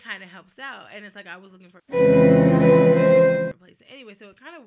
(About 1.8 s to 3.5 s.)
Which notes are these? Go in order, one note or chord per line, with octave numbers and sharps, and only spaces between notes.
F2 C#3 E3 G#3 C4 B4
B4
C5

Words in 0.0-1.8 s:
kind of helps out, and it's like I was looking for